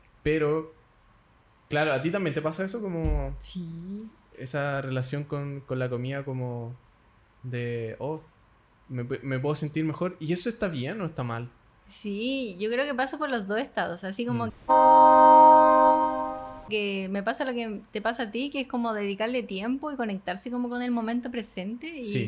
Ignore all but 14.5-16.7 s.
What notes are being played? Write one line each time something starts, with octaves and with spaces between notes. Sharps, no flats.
C4 D#4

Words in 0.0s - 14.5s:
pero, claro, ¿a ti también te pasa eso? Como Sí. esa relación con, con la comida como de, oh, me, me puedo sentir mejor. ¿Y eso está bien o está mal? Sí, yo creo que paso por los dos estados, así como Mm.